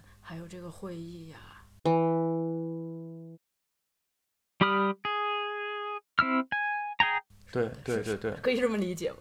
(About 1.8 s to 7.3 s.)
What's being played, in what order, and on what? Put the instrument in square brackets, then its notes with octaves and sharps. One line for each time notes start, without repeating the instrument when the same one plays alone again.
[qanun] E3
[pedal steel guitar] G3 G4 B5 D#6 F6
G#4
C4 E4 E6 F6
G#5
G#4 G5 G#5 A#5